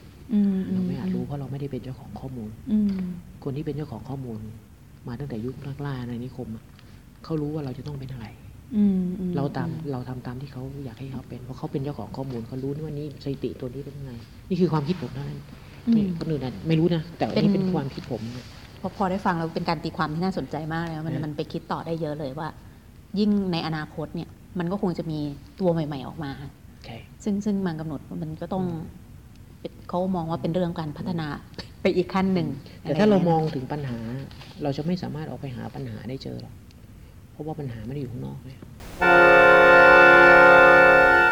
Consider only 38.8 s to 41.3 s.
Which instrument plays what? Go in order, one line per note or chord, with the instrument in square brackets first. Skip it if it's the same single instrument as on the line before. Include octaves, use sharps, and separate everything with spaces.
[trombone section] C#3 F3 [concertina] A#4 F#5 A5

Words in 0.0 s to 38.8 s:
อืมเราไม่อาจรู้เพราะเราไม่ได้เป็นเจ้าของข้อมูล อืมคนที่เป็นเจ้าของข้อมูลมาตั้งแต่ยุคล่าๆในนิคมอะเขารู้ว่าเราจะต้องเป็นอะไรอืมอืเราตามเราทำตามที่เขาอยากให้เขาเป็นเพราะเขาเป็นเจ้าของข้อมูลเขารู้ว่านี่สถิติตัวนี้เป็นยังไงนี่คือความคิดผมเท่านั้นไม่คนอื่นอาจไม่รู้นะแต่อันนี้เป็นความคิดผมนะพอพอได้ฟังเราเป็นการตีความที่น่าสนใจมากเลยนะมันเออมันไปคิดต่อได้เยอะเลยว่ายิ่งในอนาคตเนี่ยมันก็คงจะมีตัวใหม่ ๆ ออกมาใช่ซึ่งซึ่งมันกำหนดว่ามันก็ต้องเป็นเขามองว่าเป็นเรื่องการพัฒนาไปอีกขั้นหนึ่งแต่ถ้าเราะไย่มยองถึงปัญหาเราจะไม่สามารถออกไปหาปัญหาได้เจอหรอกเพราะว่าปัญหาไม่ได้อยู่ข้างนอกเลย